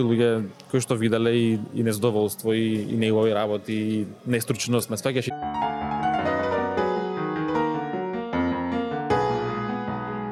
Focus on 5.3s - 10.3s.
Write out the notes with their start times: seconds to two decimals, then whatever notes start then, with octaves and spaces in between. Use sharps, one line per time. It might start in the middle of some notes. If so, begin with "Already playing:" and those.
Already playing: D3 F#5
5.42 D2
5.54 A#5
5.62 D3 F5 G#5
5.81 D2
5.91 G#5
5.99 D#3 F#5
6.14 F5
6.19 F#2
6.25 B4 D#5
6.39 F#2 B4
6.51 A#4 D5
6.58 B3
6.77 F#3 G#4 B4
6.96 F#3
7.17 D#3
7.36 D#3
7.48 B4
7.54 A#3 A#4
7.74 D3
7.93 F#3
8.13 A#3
8.33 F2
8.52 F2
8.72 A#3
8.91 D3
9.10 B1 G#4 B4
9.29 A#2
9.49 G#3
9.69 B3
9.88 B1
10.07 G#3